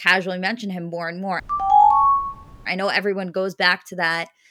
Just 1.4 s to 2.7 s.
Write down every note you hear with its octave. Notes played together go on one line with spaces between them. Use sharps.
D6
G5
G#5
A5
C#6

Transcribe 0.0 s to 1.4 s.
casually mention him more and more.